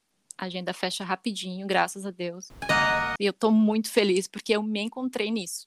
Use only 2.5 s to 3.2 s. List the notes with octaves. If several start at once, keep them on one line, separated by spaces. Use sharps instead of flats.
G#5
A#3 D#5 F#5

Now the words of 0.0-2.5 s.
a agenda fecha rapidinho, graças a Deus.